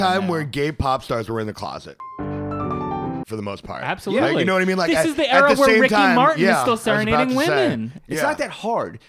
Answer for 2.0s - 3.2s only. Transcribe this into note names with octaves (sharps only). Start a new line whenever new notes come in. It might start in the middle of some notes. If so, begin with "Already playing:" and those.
Already playing: C6
G1 G2 D3
E6
E2 D3 F#3 D6
D6
A5
G5
C3 E3